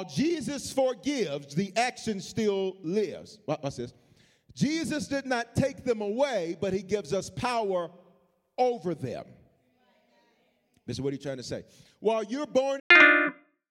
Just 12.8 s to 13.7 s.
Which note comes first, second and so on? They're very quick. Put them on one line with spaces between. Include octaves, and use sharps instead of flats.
F4 D#4 D4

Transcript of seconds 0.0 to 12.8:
Jesus forgives, the action still lives. What's this? Jesus did not take them away, but he gives us power over them. This is what he's trying to say. While you're born